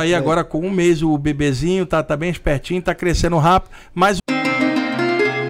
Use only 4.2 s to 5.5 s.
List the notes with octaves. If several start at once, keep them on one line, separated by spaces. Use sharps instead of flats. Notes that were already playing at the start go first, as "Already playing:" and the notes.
D#3 C4
C3 C4
A#3 D#4
A#3 C4
C3
F4
C3
G#4
C3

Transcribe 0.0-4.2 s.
ele. agora com um mês, o bebezinho tá, tá bem espertinho, tá crescendo rápido. Mais